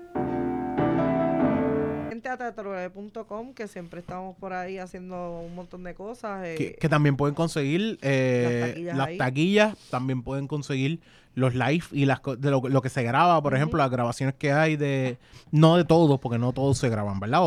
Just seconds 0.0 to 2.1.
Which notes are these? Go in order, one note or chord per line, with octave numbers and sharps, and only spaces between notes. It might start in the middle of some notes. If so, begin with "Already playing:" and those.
Already playing: F4
D2 C3 F3
D2 C3 E3 D4
E4
E4
G1 F2 D3 A3 D4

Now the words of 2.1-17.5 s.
A teatrobreve.com, que siempre estamos por ahí haciendo un montón de cosas. eh, Que, que también pueden conseguir eh, Las taquillas las ahí. taquillas, también pueden conseguir los live y las de lo, lo que se graba, por ejemplo, las grabaciones que hay de... No de todos, porque no todos se graban, ¿verdad?